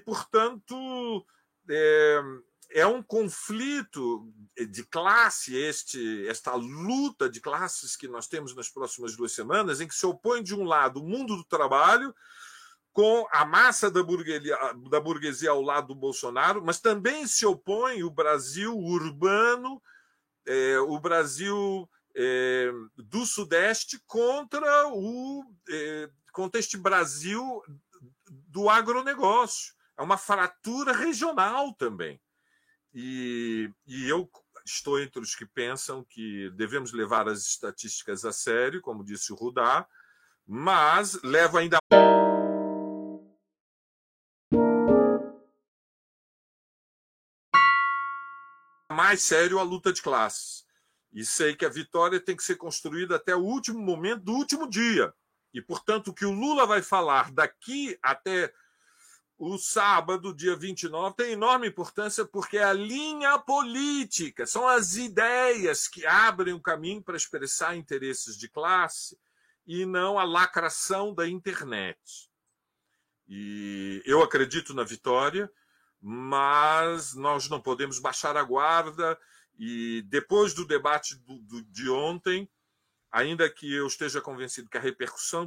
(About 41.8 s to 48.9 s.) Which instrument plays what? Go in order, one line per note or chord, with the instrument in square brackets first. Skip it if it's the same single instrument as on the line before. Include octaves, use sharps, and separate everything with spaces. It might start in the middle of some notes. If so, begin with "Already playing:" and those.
[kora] G3 D#4 E4 A#4
[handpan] A#3 D4 E4 A#4
C4 G#4 D5
[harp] C#6 F6 B6